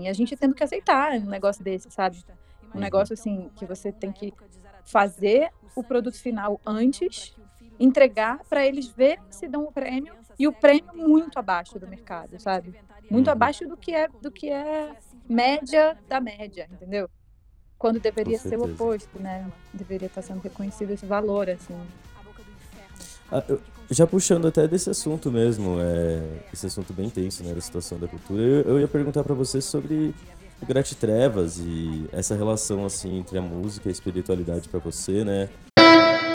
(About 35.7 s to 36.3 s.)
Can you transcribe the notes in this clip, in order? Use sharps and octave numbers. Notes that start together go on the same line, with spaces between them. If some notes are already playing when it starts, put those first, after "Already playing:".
E4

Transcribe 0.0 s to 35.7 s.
E a gente tendo que aceitar um negócio desse, sabe? Um negócio assim que você tem que fazer o produto final antes, entregar para eles verem se dão o prêmio e o prêmio muito abaixo do mercado, sabe? Muito Uhum. abaixo do que é do que é média da média, entendeu? Quando deveria ser o oposto, né? Deveria estar sendo reconhecido esse valor, assim. Ah, eu- já puxando até desse assunto mesmo, é, esse assunto bem tenso, né, da situação da cultura, eu, eu ia perguntar pra você sobre o Gratitrevas e essa relação, assim, entre a música e a espiritualidade pra você, né?